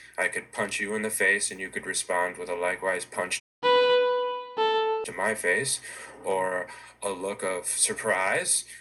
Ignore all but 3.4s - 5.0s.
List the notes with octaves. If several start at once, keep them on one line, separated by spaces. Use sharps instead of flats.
B4
A4